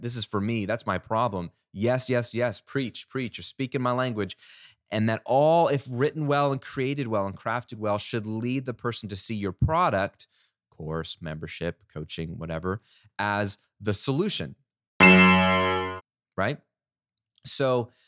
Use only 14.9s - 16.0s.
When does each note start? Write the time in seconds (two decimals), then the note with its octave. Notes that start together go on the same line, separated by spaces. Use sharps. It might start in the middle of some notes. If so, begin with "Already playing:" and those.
15.00 F#2 C7 E7